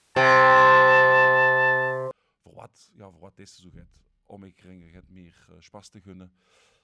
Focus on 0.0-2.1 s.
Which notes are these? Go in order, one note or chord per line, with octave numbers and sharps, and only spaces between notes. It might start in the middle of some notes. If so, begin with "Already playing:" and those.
C3 A5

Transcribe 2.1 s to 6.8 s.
Voor wat, ja, voor wat is het zo het? Om ik het meer uh, spas te gunnen.